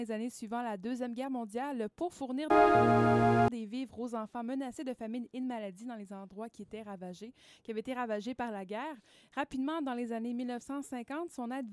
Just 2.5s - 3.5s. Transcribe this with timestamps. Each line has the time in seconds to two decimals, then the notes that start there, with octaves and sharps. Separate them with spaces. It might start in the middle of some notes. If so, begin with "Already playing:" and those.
Already playing: D#4 F4 G#4
2.74 A#2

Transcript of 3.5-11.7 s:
des vivres aux enfants menacés de famine et de maladie dans les endroits qui étaient ravagés, qui avaient été ravagés par la guerre. Rapidement, dans les années 1950, son aide